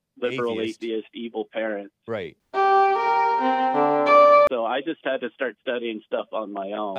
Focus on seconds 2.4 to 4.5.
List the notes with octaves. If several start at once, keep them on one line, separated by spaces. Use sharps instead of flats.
G4
A#4
C4
D3
D5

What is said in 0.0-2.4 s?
liberal, Atheist. atheist, evil parents. right.